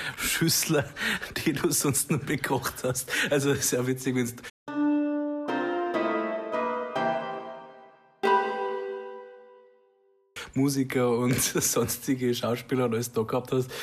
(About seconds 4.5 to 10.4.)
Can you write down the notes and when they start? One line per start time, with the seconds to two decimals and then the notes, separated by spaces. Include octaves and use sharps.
4.68 D4
5.48 C4 F4 A#4 C5
5.94 G3 A3 A#3 E4 A4 D#5
6.52 A#3 B4 D#5
6.95 E3 A#3 G4 C5 E5 G5
8.23 G4 B4 B5